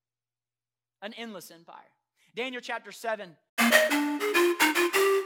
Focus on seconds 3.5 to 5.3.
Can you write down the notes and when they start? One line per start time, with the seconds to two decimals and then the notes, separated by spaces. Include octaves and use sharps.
3.59 A#3
3.72 D#5
3.90 D4
4.20 G#4
4.34 F4
4.60 D#4
4.75 F4
4.93 G4